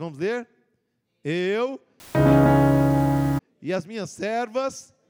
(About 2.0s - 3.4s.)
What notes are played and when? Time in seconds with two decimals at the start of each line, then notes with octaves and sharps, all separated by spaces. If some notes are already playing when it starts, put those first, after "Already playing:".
2.15 C#2 C#3 E3 G#3 D#4
2.25 C#4
2.46 C#4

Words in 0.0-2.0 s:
Vamos ler? Eu